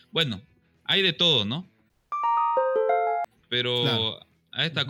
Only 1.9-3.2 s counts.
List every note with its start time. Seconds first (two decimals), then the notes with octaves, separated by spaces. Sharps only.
2.12 D6
2.24 A#5
2.37 D#6
2.57 C5
2.76 A4
2.89 F5
3.07 G#5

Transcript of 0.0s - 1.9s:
Bueno, hay de todo, ¿no?